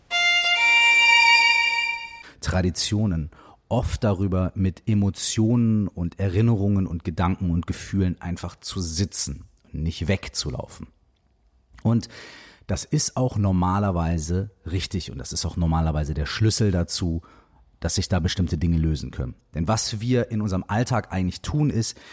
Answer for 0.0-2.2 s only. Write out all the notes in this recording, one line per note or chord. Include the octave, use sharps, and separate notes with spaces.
F5
A#5 D7